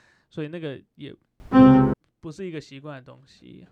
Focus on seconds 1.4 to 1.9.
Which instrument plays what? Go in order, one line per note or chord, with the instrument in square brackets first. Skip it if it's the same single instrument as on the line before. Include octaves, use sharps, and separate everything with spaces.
[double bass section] C#2 C3 C4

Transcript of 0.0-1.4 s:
所以那个也